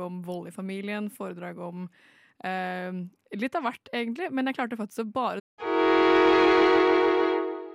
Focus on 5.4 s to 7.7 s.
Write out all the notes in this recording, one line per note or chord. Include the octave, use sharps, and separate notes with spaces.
E4 F#4 G#4 A#4